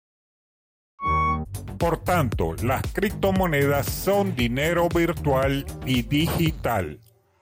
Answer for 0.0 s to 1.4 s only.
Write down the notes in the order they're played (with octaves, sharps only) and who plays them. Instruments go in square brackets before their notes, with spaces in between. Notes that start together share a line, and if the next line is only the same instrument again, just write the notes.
[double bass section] D#2 D#3 G3 [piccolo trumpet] C#6